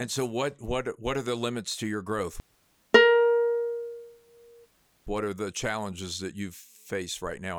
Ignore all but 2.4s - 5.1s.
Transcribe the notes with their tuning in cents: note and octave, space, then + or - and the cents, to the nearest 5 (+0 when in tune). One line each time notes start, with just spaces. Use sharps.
A#4 +15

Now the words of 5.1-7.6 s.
What are the challenges that you've faced right now?